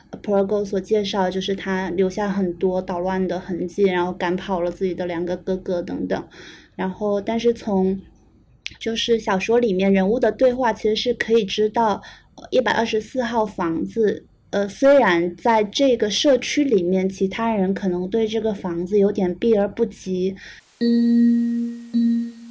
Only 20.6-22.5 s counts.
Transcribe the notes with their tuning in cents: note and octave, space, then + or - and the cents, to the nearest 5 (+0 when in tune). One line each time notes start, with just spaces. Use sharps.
A#3 +15
A#3 +0